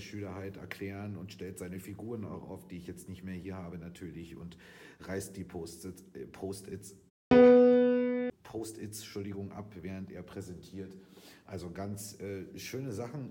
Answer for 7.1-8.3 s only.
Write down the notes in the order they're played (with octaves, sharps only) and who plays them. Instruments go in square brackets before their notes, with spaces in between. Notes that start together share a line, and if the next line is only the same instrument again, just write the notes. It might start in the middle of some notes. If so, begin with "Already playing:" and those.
[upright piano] B3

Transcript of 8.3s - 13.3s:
Post-its, Entschuldigung, ab, während er präsentiert. Also ganz äh, schöne Sachen